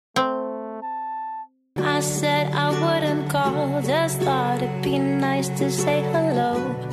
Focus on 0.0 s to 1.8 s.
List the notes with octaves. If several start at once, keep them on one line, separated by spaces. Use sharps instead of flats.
A3 C4
A5